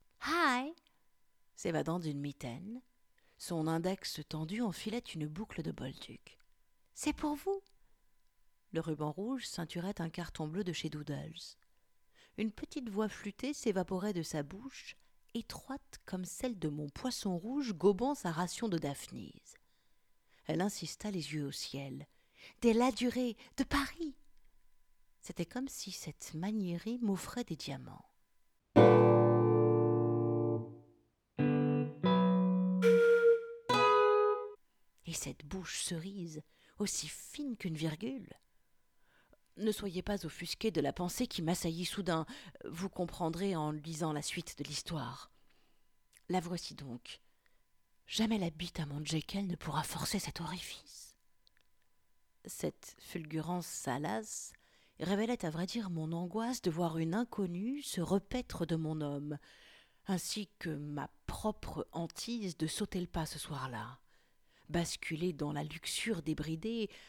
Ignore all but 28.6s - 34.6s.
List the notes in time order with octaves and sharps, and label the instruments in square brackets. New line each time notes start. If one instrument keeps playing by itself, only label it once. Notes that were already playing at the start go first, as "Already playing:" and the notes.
[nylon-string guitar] A#2 D3 G3 F#4 A4 B4
[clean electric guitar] D3 B3
F#3 B4
[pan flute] A#4
[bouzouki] G#4 B4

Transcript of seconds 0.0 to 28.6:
Hi S'évadant d'une mitaine, son index tendu enfilait une boucle de bolduc. C'est pour vous Le ruban rouge ceinturait un carton bleu de chez Doodles. Une petite voix flûtée s'évaporait de sa bouche étroite comme celle de mon poisson rouge gobant sa ration de daphnise. Elle insista les yeux au ciel. Des Ladurée de Paris C'était comme si cette maniérie m'offrait des diamants.